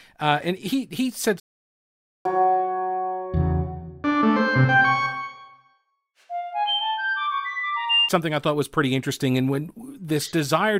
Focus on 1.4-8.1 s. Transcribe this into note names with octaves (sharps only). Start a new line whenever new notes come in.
F#3
E2 C#3
D4
A3
C5
C3
G5
C#6
F5
G#5
G7
A5
G6
D6
C#6
B6
D6
A#5
F7